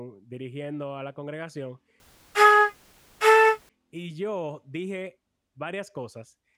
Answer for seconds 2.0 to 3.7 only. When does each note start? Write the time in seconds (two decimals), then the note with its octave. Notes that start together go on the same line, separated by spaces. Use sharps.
2.36 G#4
3.22 A4